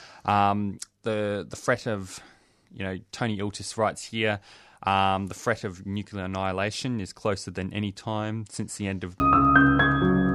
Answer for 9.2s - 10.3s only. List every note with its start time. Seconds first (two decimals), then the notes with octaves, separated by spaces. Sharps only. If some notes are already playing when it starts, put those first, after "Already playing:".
Already playing: C#2 C#3 D#6
9.33 C#3 E6
9.55 C#2 G6
9.78 C#3 G#6
10.02 F#3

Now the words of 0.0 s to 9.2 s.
Um, the the threat of, you know, Tony Iltis writes here. Um, the threat of nuclear annihilation is closer than any time since the end of